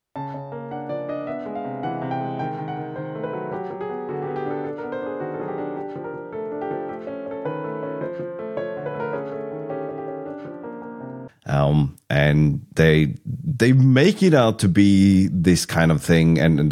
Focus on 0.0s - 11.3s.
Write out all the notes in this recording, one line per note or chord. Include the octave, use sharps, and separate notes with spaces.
C#3 A5
C#3
A#3
D4 F#5
F3 D5
D4 D#5
B3 E5
G#3
F5
C3
E3 F#5
C3
G5
G#3
D#3 G5
D#3
F#5
D#3
D#3 C5
A3
B4
F#3
F#3 G4
F#3
G#4
B3
D3 F#4
G4
B3
G4
D4 A4
D4 A4
A#4
B3
C5
D4 G#4
D#3 F#4
A4
F#3 G#4
G4
D4
D4 G4
F3
A#4
F3
A3 A4
D4
G4
F3
A3 G4
C#4
C#4 A4
D#3 B4
A3
C#4
F3 C5
F3
A3
F3 C#5
D3
B4
A3
A#4
C#4 G#4
A3
D#3
C#4 G4
C#4
G4
C#4
D4
F3
A#3
A#3
C3